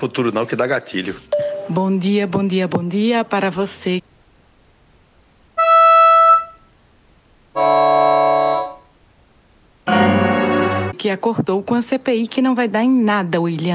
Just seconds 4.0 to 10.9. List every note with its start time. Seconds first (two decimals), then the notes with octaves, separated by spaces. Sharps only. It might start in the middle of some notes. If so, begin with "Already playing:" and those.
5.58 E5
7.56 D3 E4 C#5
9.88 G2 F3 G#3 A#3 F#4 C#5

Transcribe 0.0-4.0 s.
futuro não, que dá gatilho. Bom dia, bom dia, bom dia para você